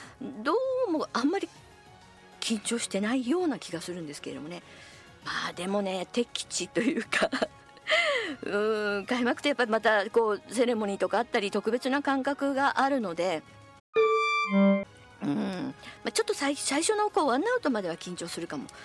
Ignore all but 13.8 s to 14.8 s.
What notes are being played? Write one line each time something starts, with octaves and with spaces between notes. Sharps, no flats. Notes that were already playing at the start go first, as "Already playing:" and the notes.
A4 D6
G3 C6